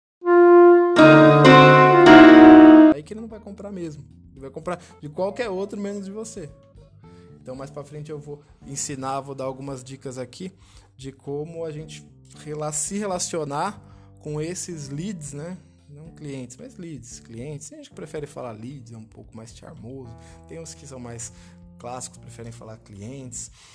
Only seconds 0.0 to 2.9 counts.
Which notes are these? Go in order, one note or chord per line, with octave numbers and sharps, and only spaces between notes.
F4
D3 A#3 D#4
C4 F#4 C5
F4
A#3 D#4 E4 F#4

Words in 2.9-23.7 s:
Aí que ele não vai comprar mesmo. Ele vai comprar de qualquer outro menos de você. Então mais para frente eu vou ensinar, vou dar algumas dicas aqui de como a gente se relacionar com esses leads, né? Não clientes, mas leads. Clientes, tem gente que prefere falar leads, é um pouco mais charmoso. Tem uns que são mais clássicos, preferem falar clientes.